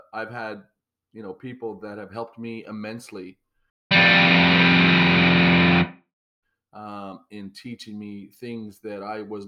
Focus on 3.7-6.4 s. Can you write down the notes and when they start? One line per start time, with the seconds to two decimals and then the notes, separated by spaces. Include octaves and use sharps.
3.91 F2 G3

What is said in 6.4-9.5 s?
um, in teaching me things that i was